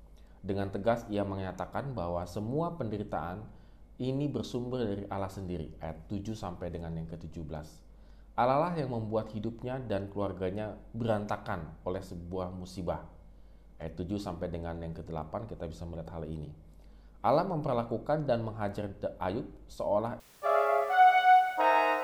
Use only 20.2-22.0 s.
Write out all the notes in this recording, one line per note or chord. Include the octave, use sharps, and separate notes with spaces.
G#4 C#5 D5 E5 F5
F#5
D#4 A#4 C5 E5 G#5 A#5